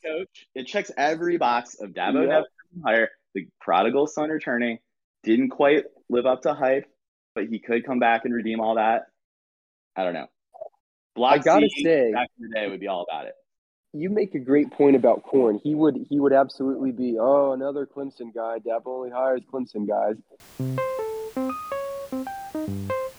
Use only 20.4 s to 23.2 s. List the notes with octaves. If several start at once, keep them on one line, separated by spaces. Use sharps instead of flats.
C3
C5
A4
C4
D#6
C#5
C4
G5
D#4
G2
C5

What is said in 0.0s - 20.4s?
coach. It checks every box of Dabo Yeah. hire. The prodigal son returning didn't quite live up to hype, but he could come back and redeem all that. I don't know. Block I gotta C say- back in the day would be all about it. You make a great point about Korn. He would he would absolutely be oh another Clemson guy. Dabo only hires Clemson guys.